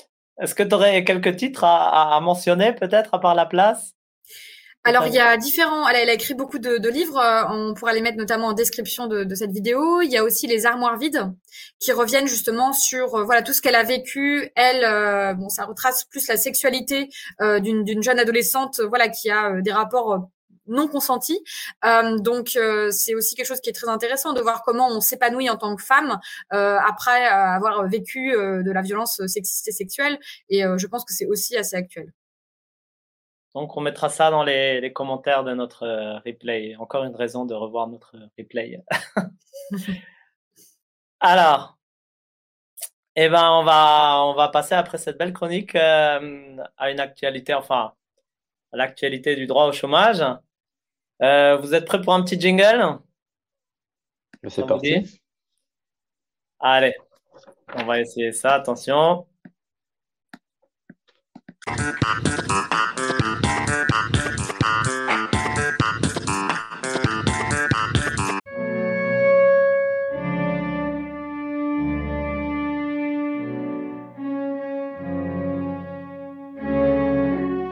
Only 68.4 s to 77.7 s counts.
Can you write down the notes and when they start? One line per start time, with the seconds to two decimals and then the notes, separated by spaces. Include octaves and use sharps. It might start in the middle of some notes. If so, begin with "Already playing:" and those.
68.51 B2 F#3 A3 C#5
70.12 D2 C#3 F3 G#3 D4
70.94 D4
71.74 D2 D3 F3 G#3
73.36 B2 F#3 A3
74.17 C#4
74.57 C#4
74.97 F#2 C#3 F3 C#4
76.59 D2 C#3 F#3 A3 C#4
77.40 F#4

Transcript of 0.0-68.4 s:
Est-ce que tu aurais quelques titres à, mentionner peut-être à part la place? Alors il y a différents. Elle a, écrit beaucoup de, livres. Euh, on pourra les mettre notamment en description de, cette vidéo. Il y a aussi les armoires vides qui reviennent justement sur euh, voilà tout ce qu'elle a vécu. Elle, euh, bon, ça retrace plus la sexualité d'une jeune adolescente, voilà qui a des rapports non consentis. Euh, donc euh, c'est aussi quelque chose qui est très intéressant de voir comment on s'épanouit en tant que femme euh, après avoir vécu de la violence sexiste et sexuelle. Et je pense que c'est aussi assez actuel. Donc on mettra ça dans les, les, commentaires de notre replay. Encore une raison de revoir notre replay. Alors, eh ben on va on va passer après cette belle chronique à une actualité, enfin à l'actualité du droit au chômage. Euh, vous êtes prêts pour un petit jingle? C'est parti. Allez, on va essayer ça. Attention.